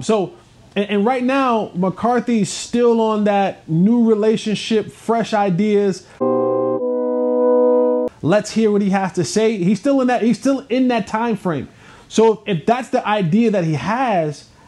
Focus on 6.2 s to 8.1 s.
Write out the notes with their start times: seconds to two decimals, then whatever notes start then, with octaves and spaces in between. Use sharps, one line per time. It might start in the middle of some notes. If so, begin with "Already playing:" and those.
Already playing: B2 B3 D#4 G4 C5
6.78 B3 D#4 B4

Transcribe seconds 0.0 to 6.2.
So, and, and right now, McCarthy's still on that new relationship, fresh ideas.